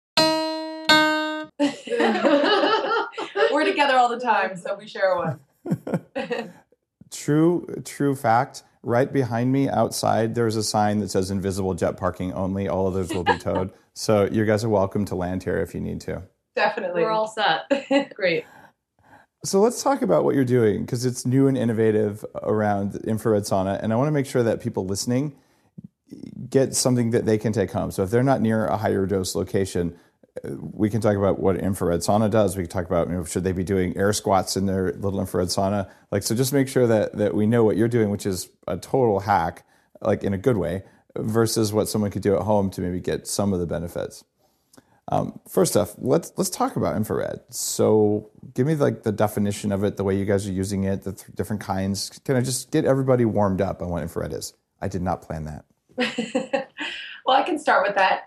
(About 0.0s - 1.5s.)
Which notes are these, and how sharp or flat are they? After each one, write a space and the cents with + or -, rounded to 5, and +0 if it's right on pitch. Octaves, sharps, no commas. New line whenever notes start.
D#4 +30
D#4 -15